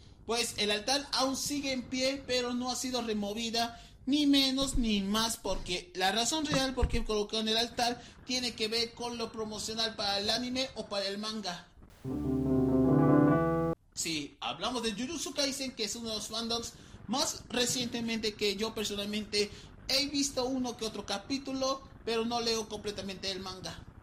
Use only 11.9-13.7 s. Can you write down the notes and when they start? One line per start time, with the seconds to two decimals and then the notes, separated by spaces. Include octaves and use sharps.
12.05 C3
12.10 D2 D3
12.25 C3
12.46 C3
12.54 B2
12.69 C3
12.84 E3
12.88 D2 D3
12.98 E3
13.08 D2 D3
13.27 E2 E3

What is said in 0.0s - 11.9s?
pues el altar aún sigue en pie, pero no ha sido removida ni menos ni más porque la razón real por qué colocaron el altar tiene que ver con lo promocional para el anime o para el manga.